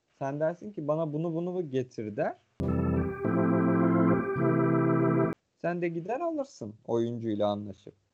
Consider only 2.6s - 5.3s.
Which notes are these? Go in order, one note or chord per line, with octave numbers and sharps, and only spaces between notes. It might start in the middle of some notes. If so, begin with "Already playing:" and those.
Already playing: F2 C3 E3 G3
A4
G4
A2 F3 A3 C4 E4
F4
G4
C3 E3 A3 E4